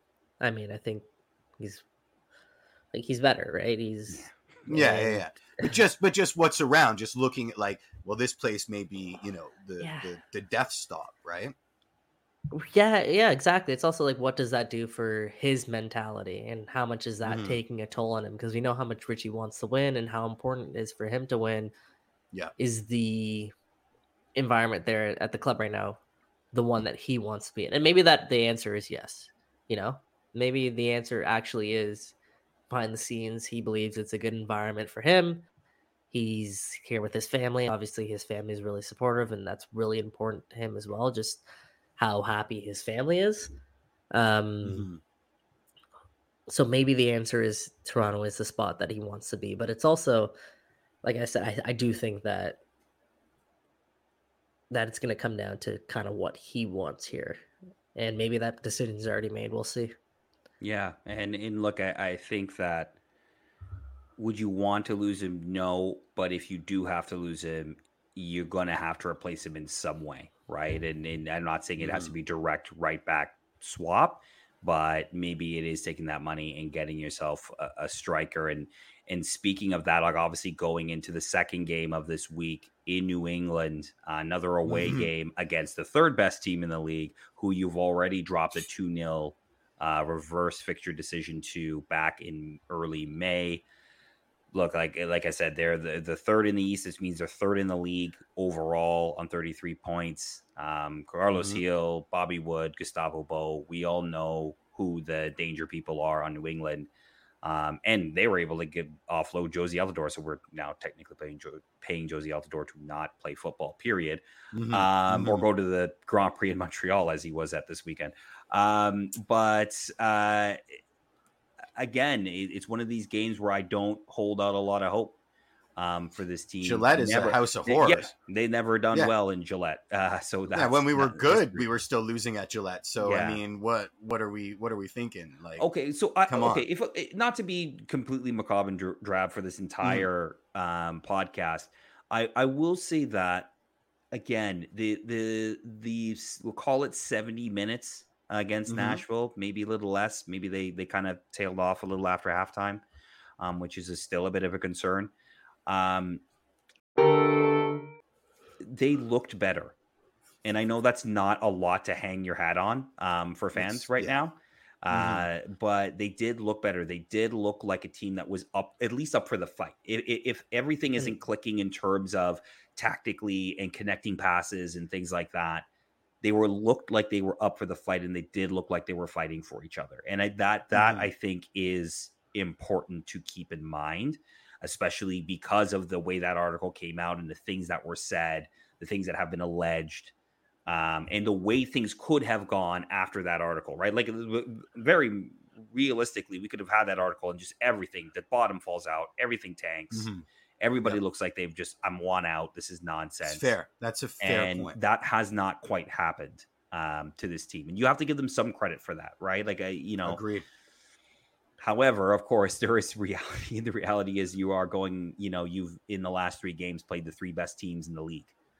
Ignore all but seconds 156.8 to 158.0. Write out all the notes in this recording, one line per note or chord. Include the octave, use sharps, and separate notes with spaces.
B2 D3 A3 G4 A4 A#4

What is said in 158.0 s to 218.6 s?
they looked better, and I know that's not a lot to hang your hat on um, for fans It's- right yeah. now. Mm-hmm. Uh, but they did look better. They did look like a team that was up, at least up for the fight. If, if everything isn't mm-hmm. clicking in terms of tactically and connecting passes and things like that, they were looked like they were up for the fight, and they did look like they were fighting for each other. And I, that that mm-hmm. I think is important to keep in mind, especially because of the way that article came out and the things that were said, the things that have been alleged um, and the way things could have gone after that article, right? Like very realistically, we could have had that article and just everything, the bottom falls out, everything tanks. Mm-hmm. Everybody yep. looks like they've just, I'm one out. This is nonsense. It's fair. That's a fair and point. That has not quite happened um, to this team. And you have to give them some credit for that, right? Like, I, you know, agreed. However, of course, there is reality. The reality is you are going, you know, you've in the last three games played the three best teams in the league.